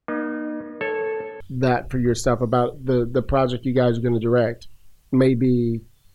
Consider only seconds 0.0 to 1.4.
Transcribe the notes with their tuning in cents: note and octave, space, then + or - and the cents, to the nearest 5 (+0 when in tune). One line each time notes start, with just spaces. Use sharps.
A#3 +40 D#4 -30
A4 +0 C#5 -15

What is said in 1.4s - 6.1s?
that for yourself? About the the project you guys are going to direct? Maybe